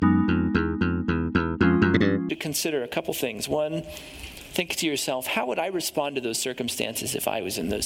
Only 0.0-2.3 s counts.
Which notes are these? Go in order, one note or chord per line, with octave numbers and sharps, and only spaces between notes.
F#2 G#3 B3 D#4
F2
E2
F2
E2
E2
F2 F3 G#3 C#4 F4
F#2
G#2
G2